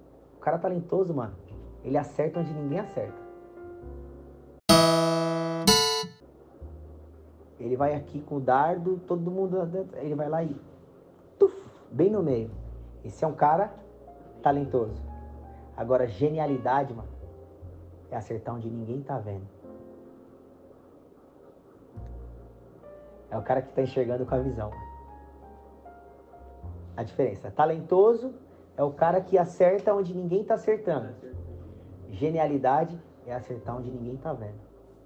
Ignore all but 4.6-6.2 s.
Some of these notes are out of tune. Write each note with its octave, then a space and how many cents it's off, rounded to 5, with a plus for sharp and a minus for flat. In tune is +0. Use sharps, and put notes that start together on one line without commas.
E3 +0 D#5 +45 D#6 +25
A4 +0 F#5 -35 B5 +15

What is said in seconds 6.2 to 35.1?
Ele vai aqui com o dardo, todo mundo, ele vai lá e tuf, bem no meio. Esse é um cara talentoso. Agora, genialidade, mano, é acertar onde ninguém tá vendo. É o cara que tá enxergando com a visão. A diferença. Talentoso é o cara que acerta onde ninguém tá acertando. Genialidade é acertar onde ninguém tá vendo.